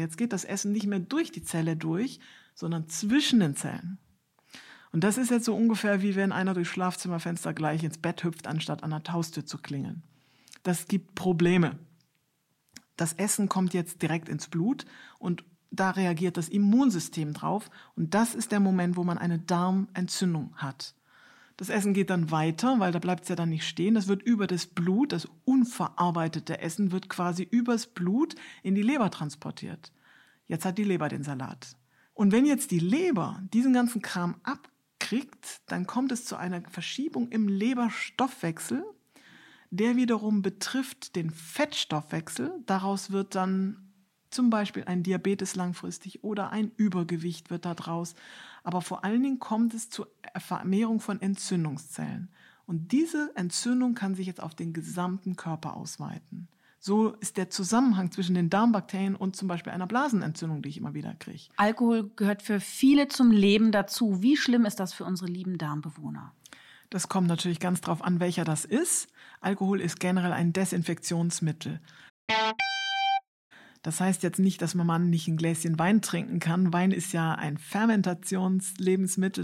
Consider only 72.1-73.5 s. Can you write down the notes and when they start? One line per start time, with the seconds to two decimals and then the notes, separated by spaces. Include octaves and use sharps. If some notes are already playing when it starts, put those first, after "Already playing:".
72.30 A3
72.60 G5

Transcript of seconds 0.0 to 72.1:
Jetzt geht das Essen nicht mehr durch die Zelle durch, sondern zwischen den Zellen. Und das ist jetzt so ungefähr wie wenn einer durchs Schlafzimmerfenster gleich ins Bett hüpft, anstatt an der Haustür zu klingeln. Das gibt Probleme. Das Essen kommt jetzt direkt ins Blut und da reagiert das Immunsystem drauf. Und das ist der Moment, wo man eine Darmentzündung hat. Das Essen geht dann weiter, weil da bleibt es ja dann nicht stehen. Das wird über das Blut, das unverarbeitete Essen wird quasi übers Blut in die Leber transportiert. Jetzt hat die Leber den Salat. Und wenn jetzt die Leber diesen ganzen Kram abkriegt, dann kommt es zu einer Verschiebung im Leberstoffwechsel. Der wiederum betrifft den Fettstoffwechsel. Daraus wird dann zum Beispiel ein Diabetes langfristig oder ein Übergewicht wird daraus. Aber vor allen Dingen kommt es zur Vermehrung von Entzündungszellen. Und diese Entzündung kann sich jetzt auf den gesamten Körper ausweiten. So ist der Zusammenhang zwischen den Darmbakterien und zum Beispiel einer Blasenentzündung, die ich immer wieder kriege. Alkohol gehört für viele zum Leben dazu. Wie schlimm ist das für unsere lieben Darmbewohner? Das kommt natürlich ganz drauf an, welcher das ist. Alkohol ist generell ein Desinfektionsmittel.